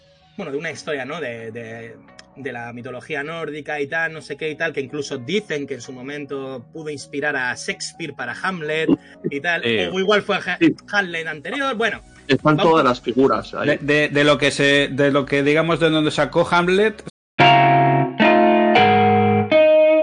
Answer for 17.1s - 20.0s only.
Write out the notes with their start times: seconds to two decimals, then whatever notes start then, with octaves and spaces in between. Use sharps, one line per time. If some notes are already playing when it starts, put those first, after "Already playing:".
17.40 C#3 C4 E4 F#4 F5 A#5
18.20 A3 D#4 F4
18.75 G#2 G#4 A#4 F#5
19.52 D#4